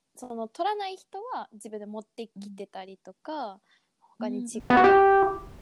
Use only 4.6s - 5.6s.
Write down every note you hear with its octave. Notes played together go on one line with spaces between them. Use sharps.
B3
F#4
G4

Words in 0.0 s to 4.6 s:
その、取らない人は自分で持ってきてたりとか、他に違う